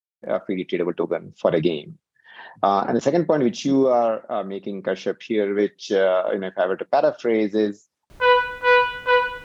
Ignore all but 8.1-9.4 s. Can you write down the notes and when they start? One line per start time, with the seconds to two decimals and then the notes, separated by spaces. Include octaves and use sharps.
8.21 B4
8.63 B4
9.06 B4